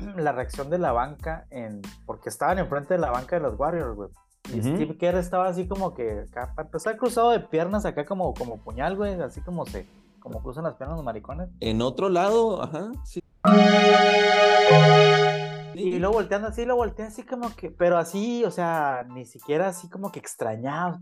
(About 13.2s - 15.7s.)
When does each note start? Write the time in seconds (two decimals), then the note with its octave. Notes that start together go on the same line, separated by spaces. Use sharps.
13.45 F#3 G#3 G#4 D#5 F#5 D6
14.67 D#3 C5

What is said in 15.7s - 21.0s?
Y luego volteando así, lo voltean así como que. Pero así, o sea, ni siquiera así como que extrañados.